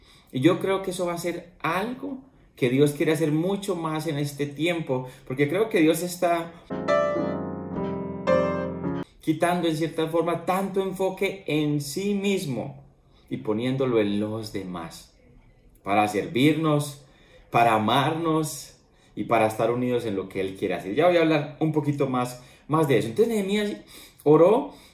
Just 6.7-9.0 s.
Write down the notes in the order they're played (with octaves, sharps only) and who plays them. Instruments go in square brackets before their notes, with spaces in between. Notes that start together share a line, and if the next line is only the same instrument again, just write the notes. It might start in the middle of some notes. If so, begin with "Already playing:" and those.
Already playing: [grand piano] F#2 D#3 G#3 C4 F4
[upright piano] D5 E5
[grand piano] F#2 D#3 G#3 C4 F4
F2 C3 D#3 G3
[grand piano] F2 C3 D#3 G3 [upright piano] C5 D5
[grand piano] C#3 F3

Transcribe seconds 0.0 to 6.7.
Y yo creo que eso va a ser algo que Dios quiere hacer mucho más en este tiempo, porque creo que Dios está